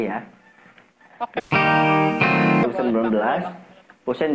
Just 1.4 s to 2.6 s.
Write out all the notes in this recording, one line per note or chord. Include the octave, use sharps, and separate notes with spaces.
D#3 G3 A#3 D#4 G4
D#3 F#3 A3 C4 F4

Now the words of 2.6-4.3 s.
boleh, 2019 Bang. Hussein